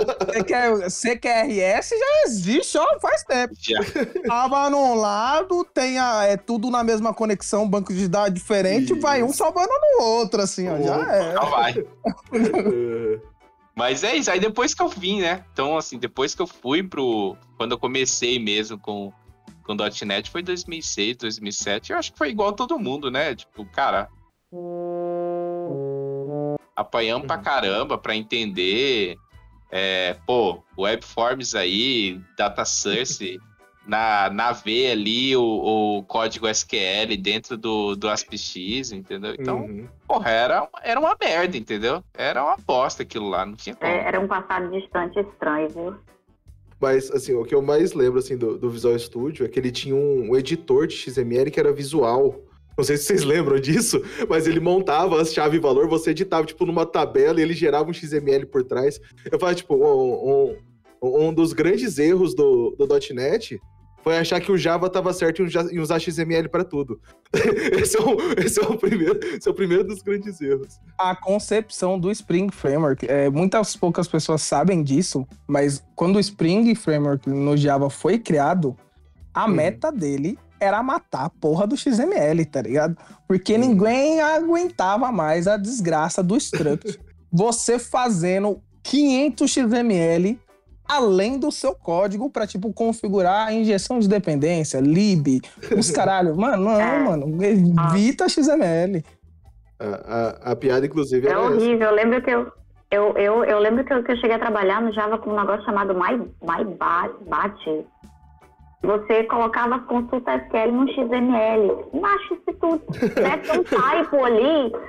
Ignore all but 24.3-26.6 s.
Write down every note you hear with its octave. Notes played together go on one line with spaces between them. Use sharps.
F3
C#3
D3